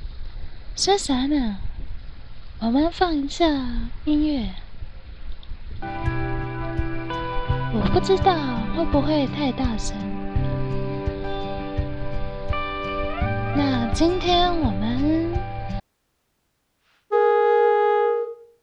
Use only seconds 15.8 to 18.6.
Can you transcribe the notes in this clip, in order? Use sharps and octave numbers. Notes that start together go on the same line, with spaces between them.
G#4 A#4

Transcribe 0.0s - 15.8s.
说啥呢？我们放一下音乐。我不知道会不会太大声。那今天我们